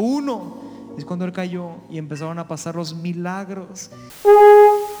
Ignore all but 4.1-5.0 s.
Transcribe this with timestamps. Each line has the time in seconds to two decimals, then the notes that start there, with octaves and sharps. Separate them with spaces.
4.26 G#4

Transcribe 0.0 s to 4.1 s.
uno, es cuando Él cayó y empezaron a pasar los milagros.